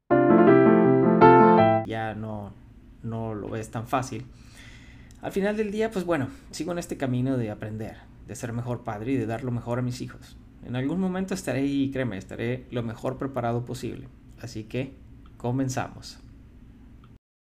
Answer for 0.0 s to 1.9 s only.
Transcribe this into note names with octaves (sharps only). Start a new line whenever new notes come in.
C3 D4 F4
F3 A3 E4
F4
C3 E4 G4
F3 A3
C3
F3 A3
C3 F4 A4
F3 A3
A2 E5 G5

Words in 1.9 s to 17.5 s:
ya no, no lo ves tan fácil, al final del día, pues bueno, sigo en este camino de aprender, de ser mejor padre y de dar lo mejor a mis hijos. En algún momento estaré y créeme, estaré lo mejor preparado posible. Así que, comenzamos.